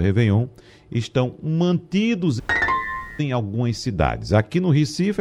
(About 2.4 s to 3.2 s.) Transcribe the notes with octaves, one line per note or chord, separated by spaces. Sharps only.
A#6
B6
A6
C6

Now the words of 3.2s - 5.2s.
em algumas cidades. Aqui no Recife,